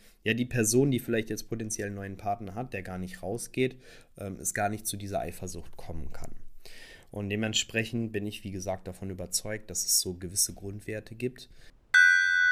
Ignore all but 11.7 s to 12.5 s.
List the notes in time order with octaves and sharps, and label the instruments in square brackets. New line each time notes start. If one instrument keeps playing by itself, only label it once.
[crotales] F#6 G6 B6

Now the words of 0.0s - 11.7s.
ja die Person, die vielleicht jetzt potenziell einen neuen Partner hat, der gar nicht rausgeht, ähm, es gar nicht zu dieser Eifersucht kommen kann. Und dementsprechend bin ich, wie gesagt, davon überzeugt, dass es so gewisse Grundwerte gibt